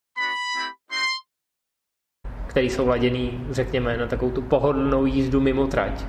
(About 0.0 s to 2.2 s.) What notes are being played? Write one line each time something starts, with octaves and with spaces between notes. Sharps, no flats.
B3 D4 F#4 B5
A3 C4 E4 G4
C4 D#4 F#4 C6